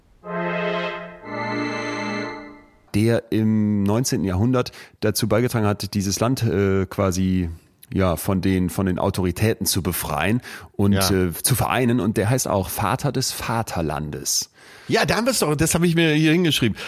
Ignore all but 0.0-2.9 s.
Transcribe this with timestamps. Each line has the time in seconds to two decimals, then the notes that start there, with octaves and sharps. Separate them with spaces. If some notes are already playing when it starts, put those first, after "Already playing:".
0.22 F3 G#4 A4 C5 D#5 E5
1.20 A#2 G#3 D4 A4 B6 C7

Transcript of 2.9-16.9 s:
der im 19. Jahrhundert dazu beigetragen hat, dieses Land äh, quasi ja von den von den Autoritäten zu befreien und Ja. äh, zu vereinen und der heißt auch Vater des Vaterlandes. Ja, da haben wir es doch, das habe ich mir hier hingeschrieben.